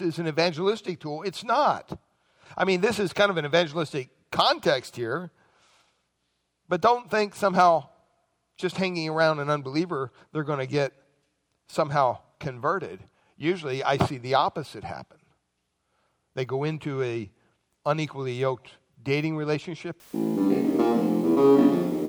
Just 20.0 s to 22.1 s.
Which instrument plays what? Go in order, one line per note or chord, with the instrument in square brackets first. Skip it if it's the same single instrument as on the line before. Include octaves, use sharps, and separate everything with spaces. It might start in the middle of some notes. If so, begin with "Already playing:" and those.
[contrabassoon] A1
G2
F#1
D#2
A#2
F1
E2
C#3
G1
F2
D#2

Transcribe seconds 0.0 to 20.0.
is an evangelistic tool. It's not. I mean, this is kind of an evangelistic context here, but don't think somehow just hanging around an unbeliever, they're going to get somehow converted. Usually, I see the opposite happen. They go into a unequally yoked dating relationship